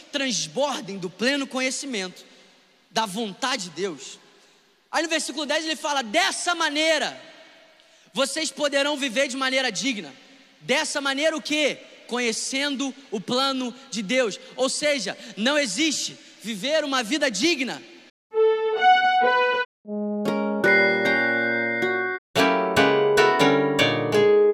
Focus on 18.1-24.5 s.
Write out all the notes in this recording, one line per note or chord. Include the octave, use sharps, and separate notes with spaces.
A4
F#5
B4
G#3
C#4 A#4
A#2 G3 B4 F#6 A#6 C7
C#4 G5 A#5 G6 C7
F#4
F#3 A3 A#3 C#4 E4 G4
C#3 G#3 A#3 G4 B4 F#5
B3 E4 F#4 A4 A#4
D3 G3 C#4 A#4
A#2 D3 D#4 C#5 D5
G#3 G#4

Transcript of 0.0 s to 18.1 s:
transbordem do pleno conhecimento da vontade de Deus. Aí no versículo 10 ele fala: Dessa maneira, vocês poderão viver de maneira digna. Dessa maneira, o que? Conhecendo o plano de Deus. Ou seja, não existe viver uma vida digna